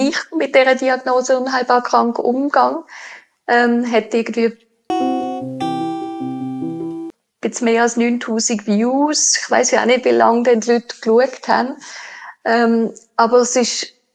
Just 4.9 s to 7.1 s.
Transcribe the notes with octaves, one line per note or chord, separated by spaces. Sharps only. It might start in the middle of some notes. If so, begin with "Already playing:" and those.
Already playing: E4 F#4
C4
C4
C3
E3 G4
E4
E4
C3
C3
E3
E4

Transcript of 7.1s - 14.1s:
jetzt mehr als 9000 Views. Ich weiß ja auch nicht, wie lange denn die Leute geschaut haben. Ähm, aber es ist,